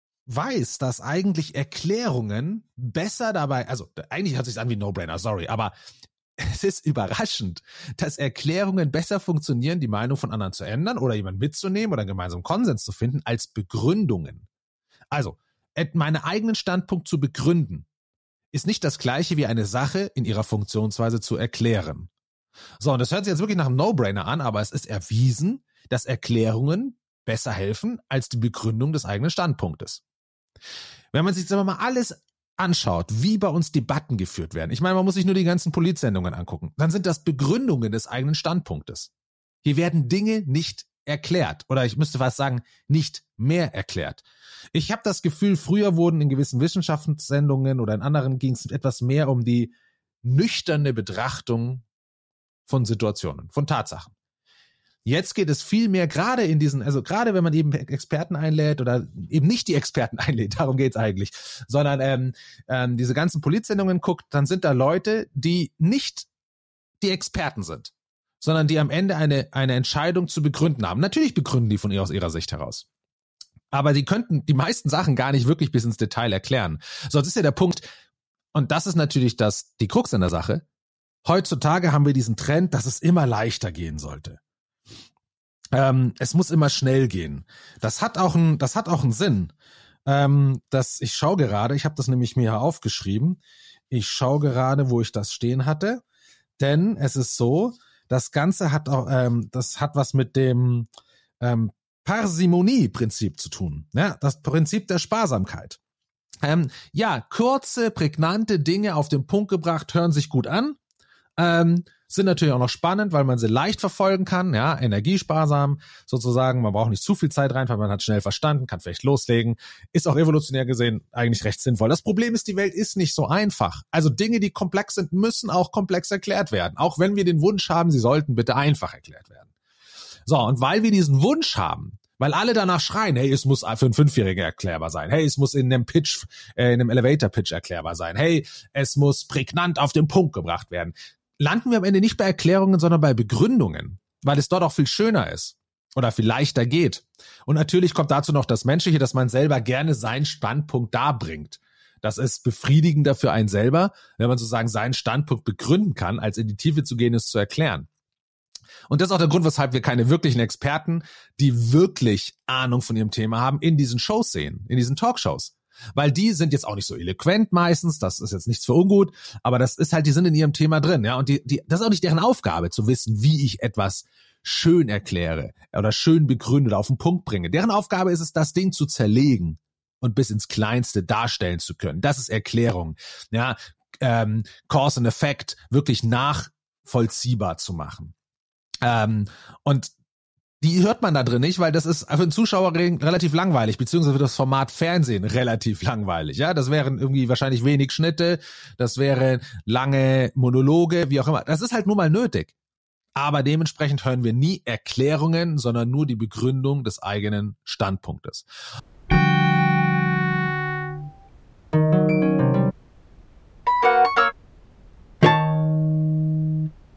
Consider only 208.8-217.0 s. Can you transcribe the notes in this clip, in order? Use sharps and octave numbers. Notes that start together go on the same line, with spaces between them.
D3 F3 G3 F#4 G5
D#3
F#3
D7
C#4
C3
G3
B5
A#3 F#4 B4 F#5
C#6
A#3 C#5 C#6 E6
D#3 C#5 A5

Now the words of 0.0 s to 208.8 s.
weiß, dass eigentlich Erklärungen besser dabei, also eigentlich hört sich an wie No-Brainer, sorry, aber es ist überraschend, dass Erklärungen besser funktionieren, die Meinung von anderen zu ändern oder jemanden mitzunehmen oder einen gemeinsamen Konsens zu finden, als Begründungen. Also, meinen eigenen Standpunkt zu begründen, ist nicht das gleiche wie eine Sache in ihrer Funktionsweise zu erklären. So, und das hört sich jetzt wirklich nach einem No-Brainer an, aber es ist erwiesen, dass Erklärungen besser helfen als die Begründung des eigenen Standpunktes. Wenn man sich jetzt mal alles anschaut, wie bei uns Debatten geführt werden, ich meine, man muss sich nur die ganzen Polizsendungen angucken, dann sind das Begründungen des eigenen Standpunktes. Hier werden Dinge nicht erklärt oder ich müsste fast sagen, nicht mehr erklärt. Ich habe das Gefühl, früher wurden in gewissen Wissenschaftssendungen oder in anderen ging es etwas mehr um die nüchterne Betrachtung von Situationen, von Tatsachen. Jetzt geht es viel mehr gerade in diesen, also gerade wenn man eben Experten einlädt oder eben nicht die Experten einlädt, darum geht's eigentlich, sondern ähm, ähm, diese ganzen Polizsendungen guckt, dann sind da Leute, die nicht die Experten sind, sondern die am Ende eine, eine Entscheidung zu begründen haben. Natürlich begründen die von ihr aus ihrer Sicht heraus. Aber die könnten die meisten Sachen gar nicht wirklich bis ins Detail erklären. Sonst ist ja der Punkt, und das ist natürlich das, die Krux in der Sache. Heutzutage haben wir diesen Trend, dass es immer leichter gehen sollte ähm, es muss immer schnell gehen. Das hat auch ein, das hat auch einen Sinn. Ähm, das, ich schaue gerade, ich habe das nämlich mir aufgeschrieben. Ich schaue gerade, wo ich das stehen hatte, denn es ist so, das Ganze hat auch, ähm, das hat was mit dem ähm, Parsimonie-Prinzip zu tun. Ja, das Prinzip der Sparsamkeit. Ähm, ja, kurze, prägnante Dinge auf den Punkt gebracht, hören sich gut an. Ähm, sind natürlich auch noch spannend, weil man sie leicht verfolgen kann, ja, energiesparsam sozusagen. Man braucht nicht zu viel Zeit rein, weil man hat schnell verstanden, kann vielleicht loslegen. Ist auch evolutionär gesehen eigentlich recht sinnvoll. Das Problem ist, die Welt ist nicht so einfach. Also Dinge, die komplex sind, müssen auch komplex erklärt werden. Auch wenn wir den Wunsch haben, sie sollten bitte einfach erklärt werden. So, und weil wir diesen Wunsch haben, weil alle danach schreien, hey, es muss für einen Fünfjährigen erklärbar sein. Hey, es muss in einem Pitch, äh, in einem Elevator-Pitch erklärbar sein. Hey, es muss prägnant auf den Punkt gebracht werden landen wir am Ende nicht bei Erklärungen, sondern bei Begründungen, weil es dort auch viel schöner ist oder viel leichter geht. Und natürlich kommt dazu noch das Menschliche, dass man selber gerne seinen Standpunkt darbringt. Das ist befriedigender für einen selber, wenn man sozusagen seinen Standpunkt begründen kann, als in die Tiefe zu gehen, es zu erklären. Und das ist auch der Grund, weshalb wir keine wirklichen Experten, die wirklich Ahnung von ihrem Thema haben, in diesen Shows sehen, in diesen Talkshows weil die sind jetzt auch nicht so eloquent meistens, das ist jetzt nichts für ungut, aber das ist halt, die sind in ihrem Thema drin, ja, und die, die, das ist auch nicht deren Aufgabe zu wissen, wie ich etwas schön erkläre oder schön begründe oder auf den Punkt bringe. Deren Aufgabe ist es, das Ding zu zerlegen und bis ins Kleinste darstellen zu können. Das ist Erklärung, ja, ähm, Cause and Effect wirklich nachvollziehbar zu machen. Ähm, und die hört man da drin nicht, weil das ist für einen Zuschauer relativ langweilig, beziehungsweise für das Format Fernsehen relativ langweilig. Ja, das wären irgendwie wahrscheinlich wenig Schnitte, das wären lange Monologe, wie auch immer. Das ist halt nur mal nötig. Aber dementsprechend hören wir nie Erklärungen, sondern nur die Begründung des eigenen Standpunktes.